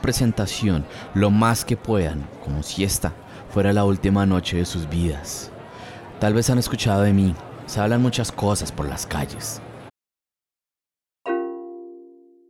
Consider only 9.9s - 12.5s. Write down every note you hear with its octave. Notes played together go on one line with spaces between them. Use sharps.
C#4 F4 G4 A#4 F5 B5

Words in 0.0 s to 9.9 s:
presentación lo más que puedan, como si esta fuera la última noche de sus vidas. Tal vez han escuchado de mí, se hablan muchas cosas por las calles.